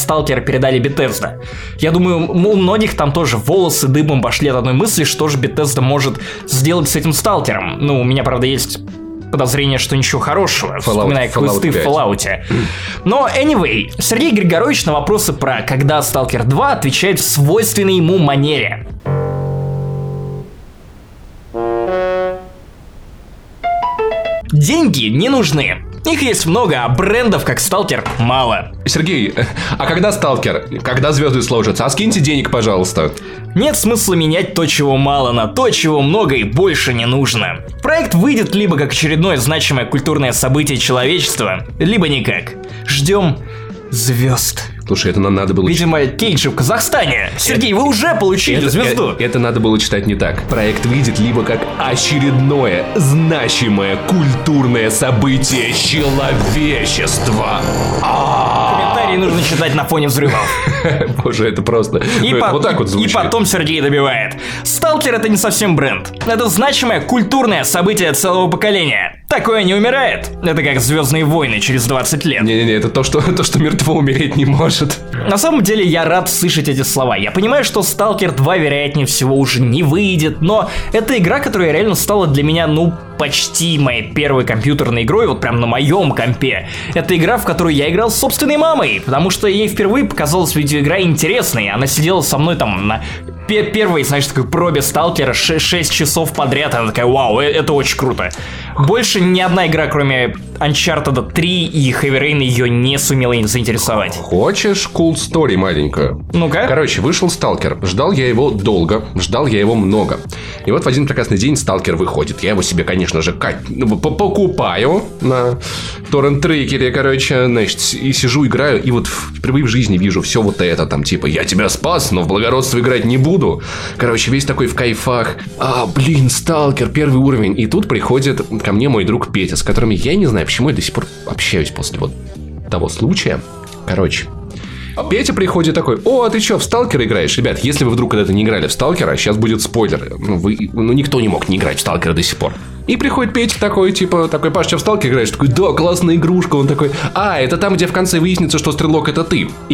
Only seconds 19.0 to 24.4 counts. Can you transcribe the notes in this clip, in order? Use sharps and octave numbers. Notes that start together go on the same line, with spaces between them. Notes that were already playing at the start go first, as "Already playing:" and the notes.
F#1
A#2
F#3
F5
B5
A4
E5
E5